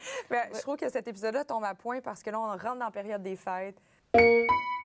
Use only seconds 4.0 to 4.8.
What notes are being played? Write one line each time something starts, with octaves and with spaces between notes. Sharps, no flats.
A#3 C#7
B5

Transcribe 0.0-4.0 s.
Ben, je trouve que cet épisode-là tombe à point parce que là, on rentre dans la période des fêtes